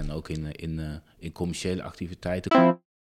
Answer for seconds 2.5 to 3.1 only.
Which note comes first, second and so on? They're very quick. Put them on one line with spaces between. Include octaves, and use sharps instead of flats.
E4 C4 F3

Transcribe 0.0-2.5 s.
En ook in, eh, in, in commerciële activiteiten